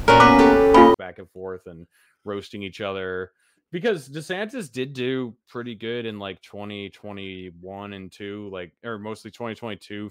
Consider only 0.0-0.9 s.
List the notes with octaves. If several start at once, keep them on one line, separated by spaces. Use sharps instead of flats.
A#2 C#4 F#4 A#4
A#3 B3 C#4 B4 D6
G4 A4
A#3 C#4 F4 D#5 B5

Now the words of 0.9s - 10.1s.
back and forth and roasting each other. Because DeSantis did do pretty good in like 2021 and two, like, or mostly 2022,